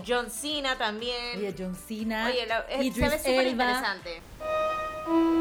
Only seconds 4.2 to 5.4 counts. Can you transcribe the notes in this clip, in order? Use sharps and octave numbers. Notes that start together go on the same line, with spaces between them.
D#5
E4